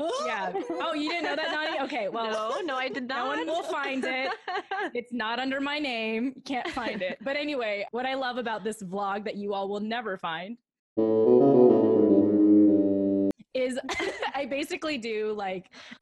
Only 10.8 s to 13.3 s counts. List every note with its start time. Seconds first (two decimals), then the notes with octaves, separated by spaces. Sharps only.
10.97 A2
11.26 B2
11.40 C#3
11.53 B2
11.68 A2
11.82 A2
11.95 G#2
12.09 G2
12.21 G#2
12.38 G#2
12.67 G2